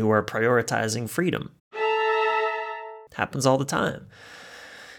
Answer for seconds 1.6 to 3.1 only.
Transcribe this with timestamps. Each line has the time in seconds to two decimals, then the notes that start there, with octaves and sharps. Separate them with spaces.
1.73 A4 E5 A5 A#5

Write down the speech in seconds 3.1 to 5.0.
Happens all the time.